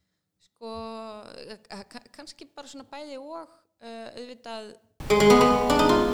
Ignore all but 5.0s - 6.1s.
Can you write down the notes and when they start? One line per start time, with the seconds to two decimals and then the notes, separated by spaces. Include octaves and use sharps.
5.10 G#3
5.20 G#3
5.30 B3
5.41 B3
5.70 D4
5.79 D#4
5.89 F4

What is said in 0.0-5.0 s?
Sko, eh, ka- kannski bara svona bæði og uh, auðvitað